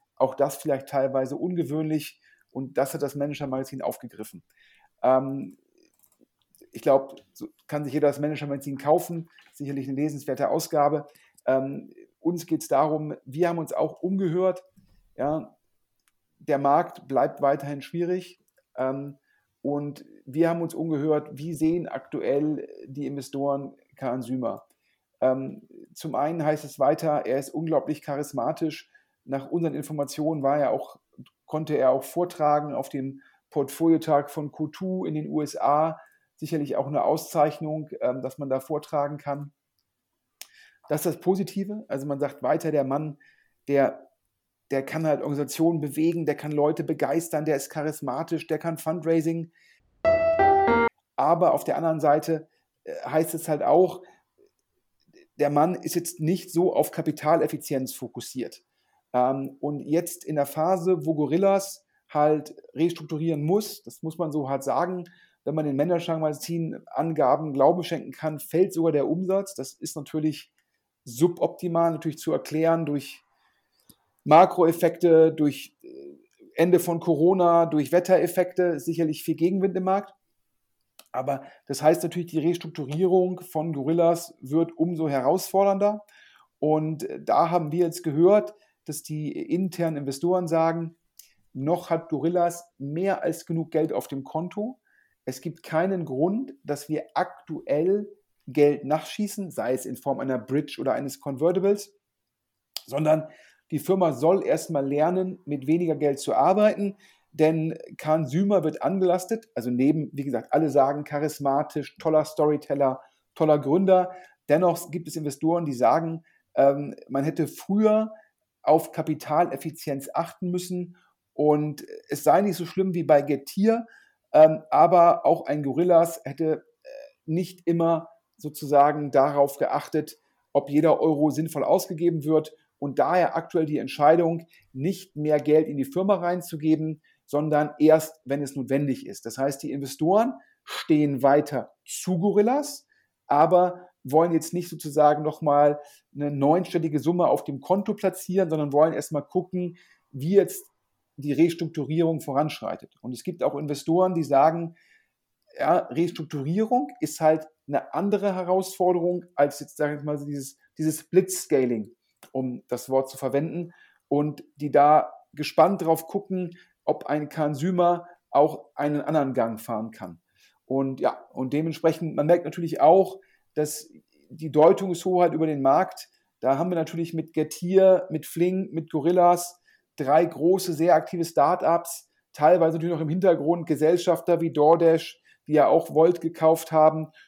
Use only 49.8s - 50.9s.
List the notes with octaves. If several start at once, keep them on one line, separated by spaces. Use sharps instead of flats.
E5
G4
A#3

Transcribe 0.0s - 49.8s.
auch das vielleicht teilweise ungewöhnlich und das hat das Manager-Magazin aufgegriffen. Ähm, ich glaube, so kann sich jeder das Manager-Magazin kaufen, sicherlich eine lesenswerte Ausgabe. Ähm, uns geht es darum, wir haben uns auch umgehört. Ja, der Markt bleibt weiterhin schwierig. Ähm, und wir haben uns umgehört, wie sehen aktuell die Investoren Kahn Sümer. Ähm, zum einen heißt es weiter, er ist unglaublich charismatisch. Nach unseren Informationen war er auch, konnte er auch vortragen auf dem Portfoliotag von Q2 in den USA. Sicherlich auch eine Auszeichnung, ähm, dass man da vortragen kann. Das ist das Positive. Also man sagt weiter, der Mann, der, der kann halt Organisationen bewegen, der kann Leute begeistern, der ist charismatisch, der kann Fundraising.